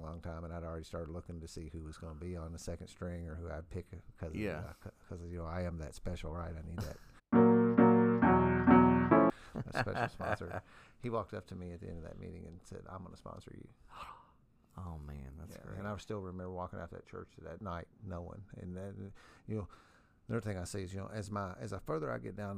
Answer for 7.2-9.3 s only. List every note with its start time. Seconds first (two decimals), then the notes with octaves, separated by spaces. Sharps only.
7.32 A#2 F#3 A#3
7.78 A#2 F#3 A#3
8.22 E2 B2 F#3
8.67 E2 B2 F#3
9.11 F3 A3 C#4 E4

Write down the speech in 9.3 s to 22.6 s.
that special sponsor. He walked up to me at the end of that meeting and said, "I'm going to sponsor you." Oh man, that's Yeah, great. and I still remember walking out that church that night, knowing, and then you know, another thing I see is, you know, as my as I further I get down